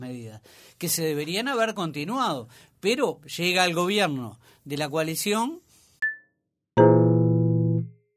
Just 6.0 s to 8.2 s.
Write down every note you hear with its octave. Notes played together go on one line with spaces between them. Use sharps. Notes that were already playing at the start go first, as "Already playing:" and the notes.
A6
A#2 E3 G#4 C5 A#5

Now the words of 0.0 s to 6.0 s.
medidas, que se deberían haber continuado. Pero llega el gobierno de la coalición